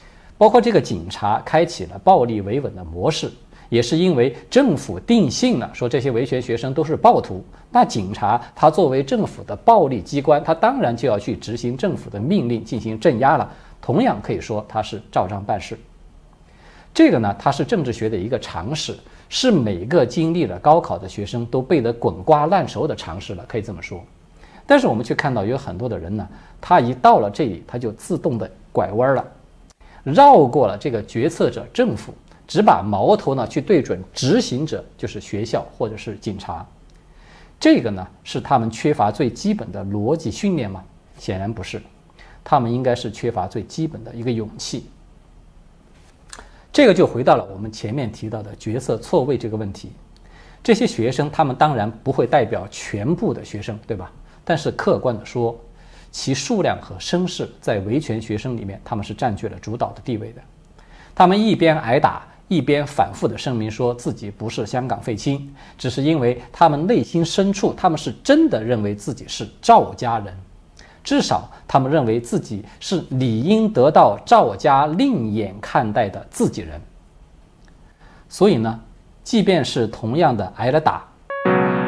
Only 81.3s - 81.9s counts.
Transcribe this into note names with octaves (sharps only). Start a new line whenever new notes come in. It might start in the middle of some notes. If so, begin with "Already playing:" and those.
Already playing: C#5
C#2 B2 F#3 B3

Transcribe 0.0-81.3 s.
包括这个警察开启了暴力维稳的模式，也是因为政府定性了说这些维权学生都是暴徒。那警察他作为政府的暴力机关，他当然就要去执行政府的命令进行镇压了。同样可以说他是照章办事。这个呢，它是政治学的一个常识，是每个经历了高考的学生都背得滚瓜烂熟的常识了，可以这么说。但是我们却看到有很多的人呢，他一到了这里，他就自动的拐弯了，绕过了这个决策者政府，只把矛头呢去对准执行者，就是学校或者是警察。这个呢是他们缺乏最基本的逻辑训练吗？显然不是，他们应该是缺乏最基本的一个勇气。这个就回到了我们前面提到的角色错位这个问题。这些学生他们当然不会代表全部的学生，对吧？但是客观的说，其数量和声势在维权学生里面，他们是占据了主导的地位的。他们一边挨打，一边反复的声明说自己不是香港废青，只是因为他们内心深处，他们是真的认为自己是赵家人，至少他们认为自己是理应得到赵家另眼看待的自己人。所以呢，即便是同样的挨了打，